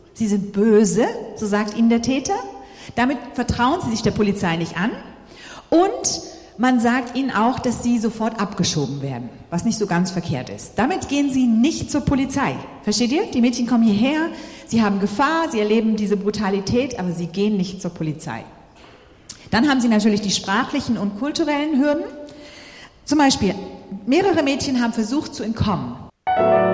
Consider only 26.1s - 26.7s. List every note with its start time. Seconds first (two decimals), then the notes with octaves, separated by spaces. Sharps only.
26.27 F#5
26.37 A2 F#3 B3 E5
26.52 D5